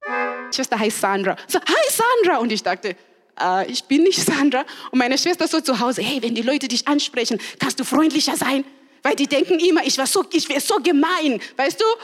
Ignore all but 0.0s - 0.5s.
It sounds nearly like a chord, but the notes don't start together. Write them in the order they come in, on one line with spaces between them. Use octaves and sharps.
D5 G#4 B3 C5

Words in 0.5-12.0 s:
Schwester heißt Sandra. So, hi Sandra. Und ich dachte, äh, ich bin nicht Sandra. Und meine Schwester so zu Hause, hey, wenn die Leute dich ansprechen, kannst du freundlicher sein? Weil die denken immer, ich war so, ich wäre so gemein, weißt du?